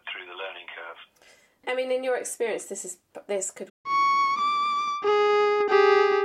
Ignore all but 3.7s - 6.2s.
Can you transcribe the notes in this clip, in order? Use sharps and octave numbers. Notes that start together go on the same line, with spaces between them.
C#6
D6
G#4
G4 G#4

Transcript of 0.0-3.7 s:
through the learning curve. I mean, in your experience, this is this could